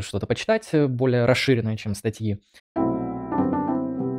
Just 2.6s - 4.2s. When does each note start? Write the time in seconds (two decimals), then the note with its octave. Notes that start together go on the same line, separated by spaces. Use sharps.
2.76 C2 B2 F#3 A3 C4 E4
3.32 D4
3.37 F#2 D3 G3 B3 C4
3.53 D4
3.67 C4 E4
3.98 C3 G3 B3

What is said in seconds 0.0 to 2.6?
что-то почитать э, более расширенное, чем статьи